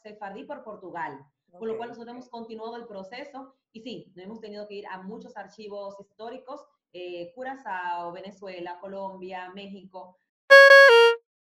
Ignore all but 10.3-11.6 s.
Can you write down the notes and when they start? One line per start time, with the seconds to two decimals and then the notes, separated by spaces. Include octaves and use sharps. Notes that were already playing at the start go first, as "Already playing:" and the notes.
10.51 C#5
10.70 C#5
10.89 A#4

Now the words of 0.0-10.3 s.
Sefardí por Portugal. Con lo cual nosotros hemos continuado el proceso y sí, hemos tenido que ir a muchos archivos históricos, eh, Curazao, Venezuela, Colombia, México,